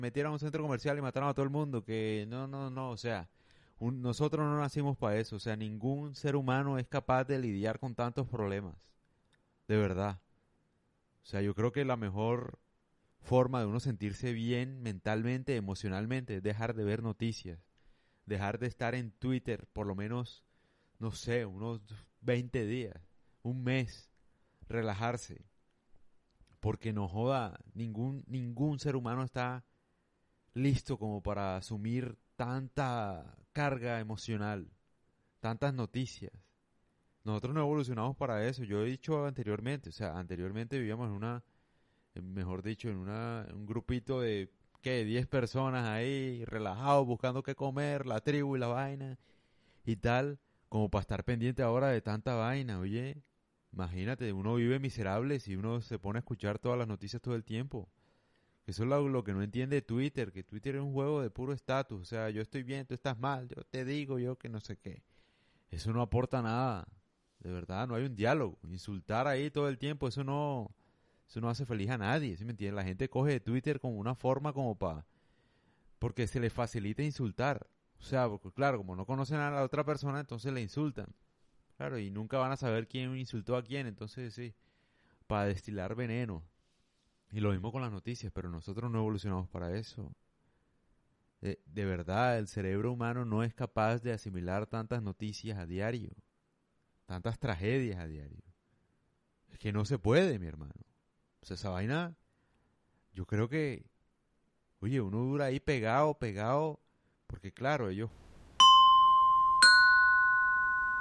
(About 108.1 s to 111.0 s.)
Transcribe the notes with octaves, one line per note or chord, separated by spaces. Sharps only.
C6
F#6